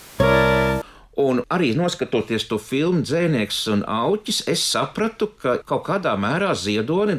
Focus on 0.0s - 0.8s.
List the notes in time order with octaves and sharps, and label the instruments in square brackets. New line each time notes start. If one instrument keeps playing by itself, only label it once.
[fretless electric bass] C2 [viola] E4 D5 [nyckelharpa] A#4 A5 [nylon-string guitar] C#5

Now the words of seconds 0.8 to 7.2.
Un arī noskatoties to filmu Dzēnieks un Auķis, es sapratu, ka kaut kādā mērā ziedoni